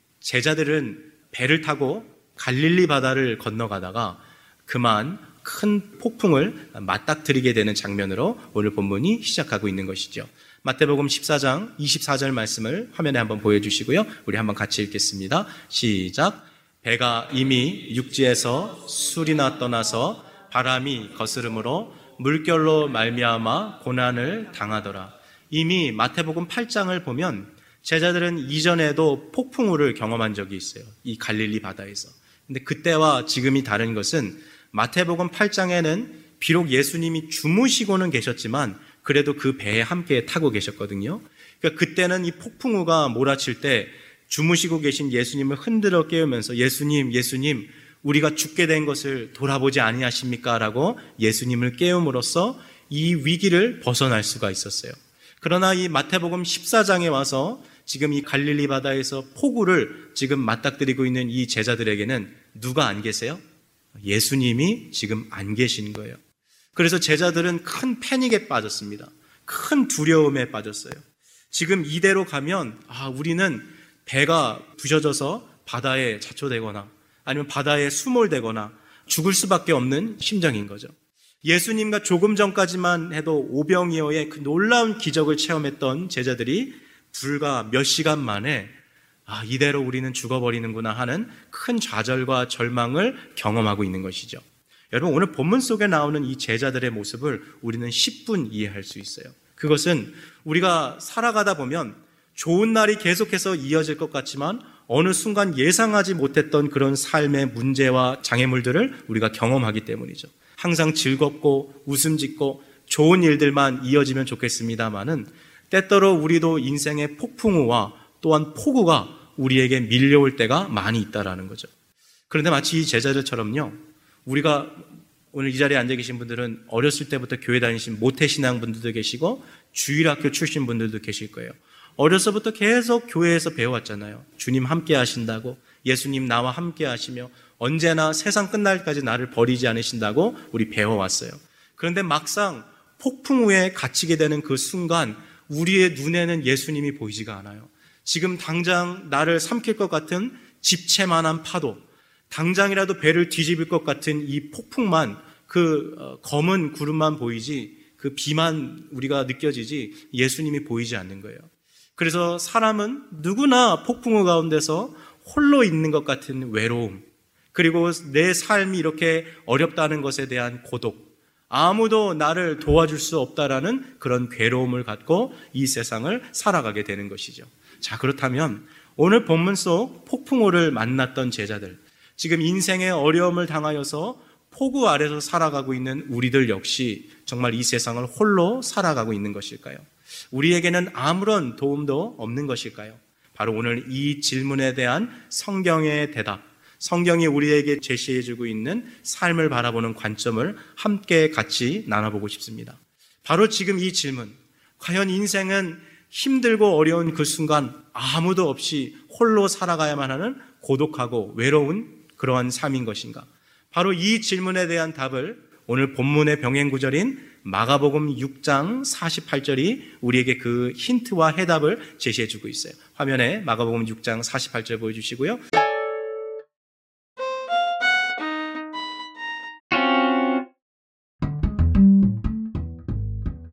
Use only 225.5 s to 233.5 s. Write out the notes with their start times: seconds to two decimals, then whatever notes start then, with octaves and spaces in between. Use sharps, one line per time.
225.53 A4 C#5 D5 G#5
227.18 C5
227.49 F5
227.81 F#5
228.19 D#4
228.74 B5
229.16 A#5
229.72 C4 C#4 F4 F#4
231.22 D3
231.43 G#3
231.59 E2
231.75 G3
232.02 A2
232.24 A3
232.55 E2
232.88 G#1
233.26 E2